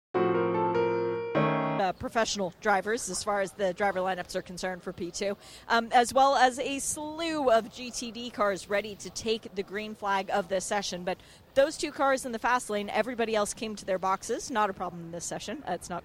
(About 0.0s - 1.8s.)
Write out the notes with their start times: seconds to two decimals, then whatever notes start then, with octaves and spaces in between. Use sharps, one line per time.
0.14 A2 F3 C4 F#4
0.34 A#4
0.54 A4
0.75 A#4
1.35 D#3 A3 C#4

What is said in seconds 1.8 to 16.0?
uh, professional drivers as far as the driver lineups are concerned for P2, um, as well as a slew of GTD cars ready to take the green flag of this session. But those two cars in the fast lane, everybody else came to their boxes. Not a problem in this session. It's not